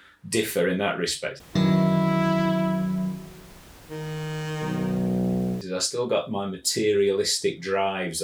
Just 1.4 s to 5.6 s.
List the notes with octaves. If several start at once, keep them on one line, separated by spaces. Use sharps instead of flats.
F#2 D#3 E3 F#3 E4
D#3
B1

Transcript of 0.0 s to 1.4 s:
differ in that respect.